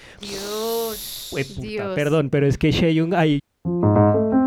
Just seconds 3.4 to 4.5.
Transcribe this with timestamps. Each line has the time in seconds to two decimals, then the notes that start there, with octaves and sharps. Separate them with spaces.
3.65 F3
3.83 G#2
3.96 G#2
4.14 A3
4.32 C4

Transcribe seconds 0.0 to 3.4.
Dios, Hue puta, Dios. Perdón, pero es que Sheyoung ahí